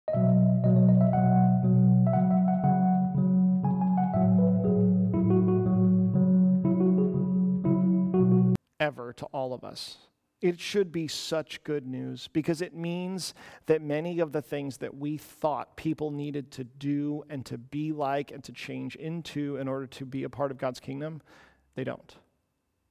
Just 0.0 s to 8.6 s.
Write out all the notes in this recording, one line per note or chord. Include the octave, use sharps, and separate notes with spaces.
D#5
B2 F#3 E5
B2 F#3 D#5
C#5
D#5
E5
B2 F#3 F#5
B2 F#3
E5
C#3 F#3 F#5
E5
F#5
C#3 F#3 F#5
C#3 F#3
C#3 F#3 G#5
G#5
F#5
A2 F#3 E5
B4
A2 F#3 G#4
A2 F#3 E4
F#4
F#4
A2 F#3
C#3 F#3
C#3 F#3 E4
F#4
G#4
C#3 F#3
C#3 F#3 E4
F#3 F#4
B2
F#4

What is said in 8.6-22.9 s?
ever to all of us. It should be such good news because it means that many of the things that we thought people needed to do and to be like and to change into in order to be a part of God's kingdom, they don't.